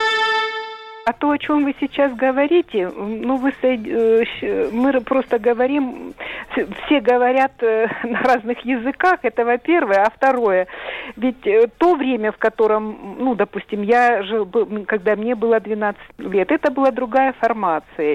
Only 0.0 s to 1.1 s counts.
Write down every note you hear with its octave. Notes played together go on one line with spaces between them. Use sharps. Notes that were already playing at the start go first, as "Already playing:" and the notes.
Already playing: A4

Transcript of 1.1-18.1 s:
А то, о чем вы сейчас говорите, ну, вы, мы просто говорим, все говорят на разных языках, это во-первых. А второе, ведь э, то время, в котором, ну, допустим, я жил, когда мне было 12 лет, это была другая формация.